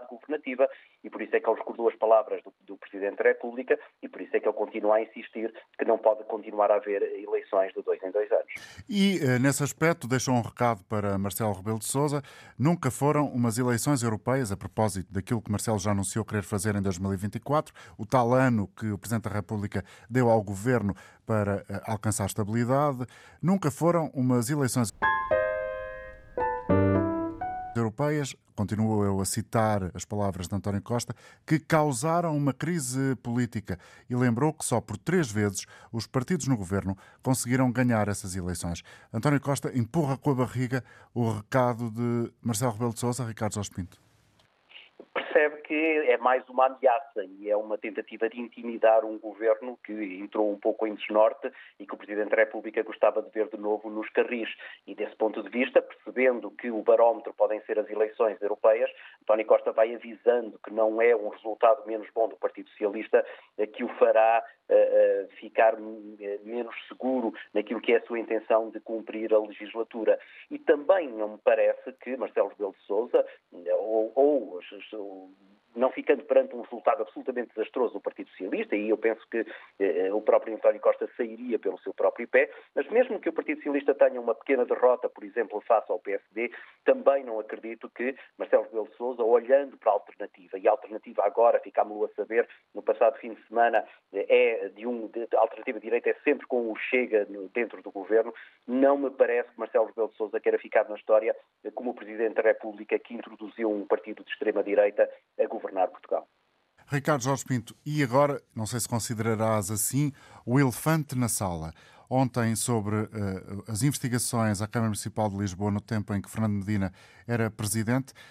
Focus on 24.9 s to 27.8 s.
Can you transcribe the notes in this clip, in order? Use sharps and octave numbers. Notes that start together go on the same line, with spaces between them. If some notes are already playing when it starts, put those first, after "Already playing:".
A5 C6 G#6
C5 D#5
B4 A5
G2 D4 A#4
E4
F#5